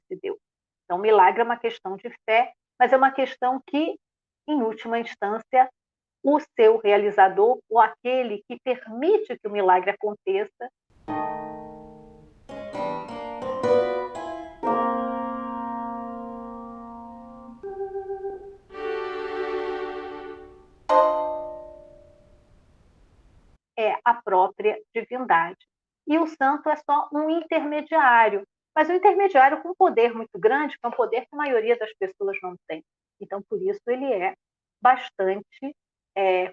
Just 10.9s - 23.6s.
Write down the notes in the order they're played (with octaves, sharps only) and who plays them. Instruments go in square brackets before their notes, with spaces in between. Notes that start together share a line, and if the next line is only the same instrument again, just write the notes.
[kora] D#3 A3 D#5
[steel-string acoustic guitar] G#3 C#4
E2 G2 G3 D4
A#3 D4
G2 C4
B3 F4 F#4 B4 D5
E4 F4 G#5
[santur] A#3 C4 A#4
[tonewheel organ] G4
[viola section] D4 F#4 G4 A4
[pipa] D4 F4 C5 D#5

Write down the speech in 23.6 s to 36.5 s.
é a própria divindade. E o santo é só um intermediário, mas um intermediário com um poder muito grande, que é um poder que a maioria das pessoas não tem. Então, por isso, ele é bastante é,